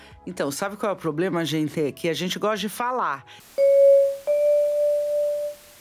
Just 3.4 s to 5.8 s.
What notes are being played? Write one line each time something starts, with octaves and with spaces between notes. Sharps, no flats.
C#5
D5